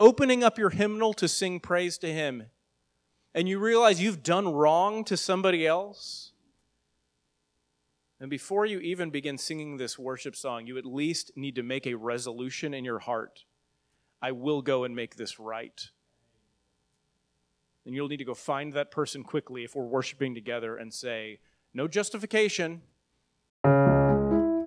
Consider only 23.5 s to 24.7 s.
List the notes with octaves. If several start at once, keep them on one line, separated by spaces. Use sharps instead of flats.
C#3
C#2
G#3
E4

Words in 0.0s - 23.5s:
opening up your hymnal to sing praise to Him, and you realize you've done wrong to somebody else, and before you even begin singing this worship song, you at least need to make a resolution in your heart I will go and make this right. And you'll need to go find that person quickly if we're worshiping together and say, No justification,